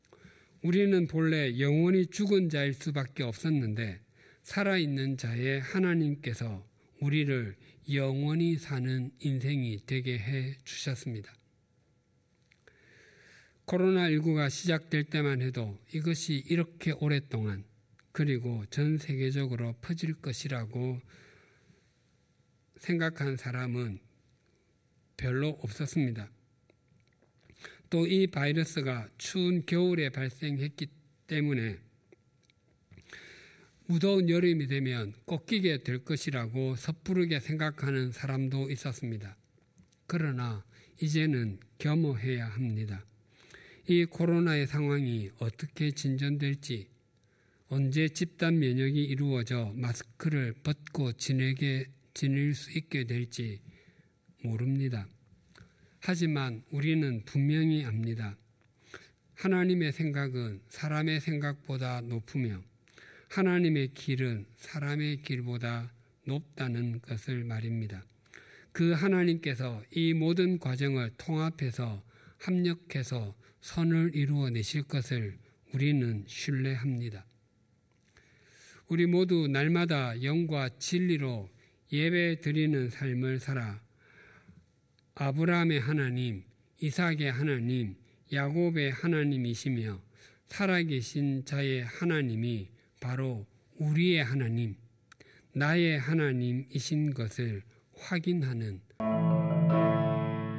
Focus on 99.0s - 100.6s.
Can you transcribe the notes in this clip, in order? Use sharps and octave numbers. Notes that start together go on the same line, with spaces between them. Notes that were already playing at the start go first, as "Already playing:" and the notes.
Already playing: A2 A3 E4
E3
D3
E3
A2 D3 A3 E4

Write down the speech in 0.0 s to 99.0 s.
우리는 본래 영원히 죽은 자일 수밖에 없었는데 살아있는 자의 하나님께서 우리를 영원히 사는 인생이 되게 해 주셨습니다. 코로나19가 시작될 때만 해도 이것이 이렇게 오랫동안 그리고 전 세계적으로 퍼질 것이라고 생각한 사람은 별로 없었습니다. 또 이 바이러스가 추운 겨울에 발생했기 때문에 무더운 여름이 되면 꺾이게 될 것이라고 섣부르게 생각하는 사람도 있었습니다. 그러나 이제는 겸허해야 합니다. 이 코로나의 상황이 어떻게 진전될지 언제 집단 면역이 이루어져 마스크를 벗고 지내게 지낼 수 있게 될지 모릅니다. 하지만 우리는 분명히 압니다. 하나님의 생각은 사람의 생각보다 높으며 하나님의 길은 사람의 길보다 높다는 것을 말입니다. 그 하나님께서 이 모든 과정을 통합해서 합력해서 선을 이루어 내실 것을 우리는 신뢰합니다. 우리 모두 날마다 영과 진리로 예배 드리는 삶을 살아 아브라함의 하나님, 이삭의 하나님, 야곱의 하나님이시며 살아계신 자의 하나님이 바로 우리의 하나님, 나의 하나님이신 것을 확인하는